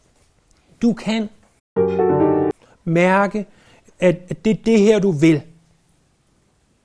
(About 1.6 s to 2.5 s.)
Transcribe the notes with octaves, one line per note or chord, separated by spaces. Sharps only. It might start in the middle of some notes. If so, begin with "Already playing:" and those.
F#2 G4 A#4
F#4 A4
D3
D#4 G4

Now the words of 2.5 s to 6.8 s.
mærke, at det er det her, du vil.